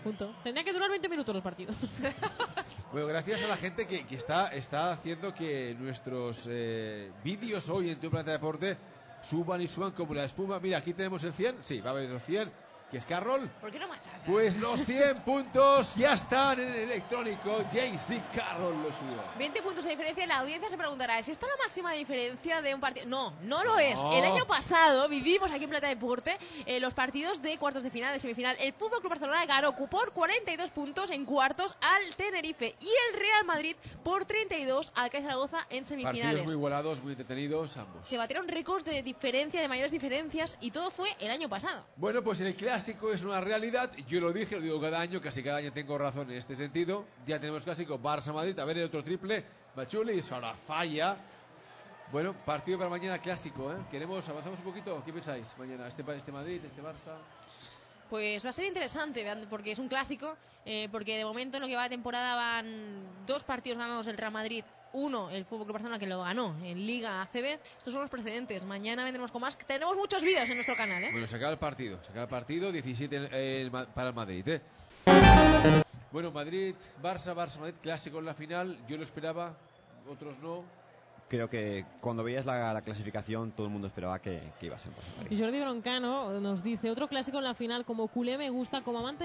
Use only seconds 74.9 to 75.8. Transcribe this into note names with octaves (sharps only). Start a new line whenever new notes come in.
F#3 C#4 G4
A1 G5 A5
D#4
D#3